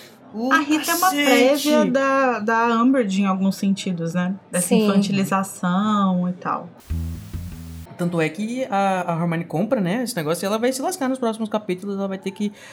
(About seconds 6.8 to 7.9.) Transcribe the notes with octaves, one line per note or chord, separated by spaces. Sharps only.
E2
G#2
F#1 F2
E2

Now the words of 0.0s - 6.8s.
o A Rita é uma cacete." prévia da, da Umbridge em alguns sentidos, né? Dessa Sim. infantilização e tal.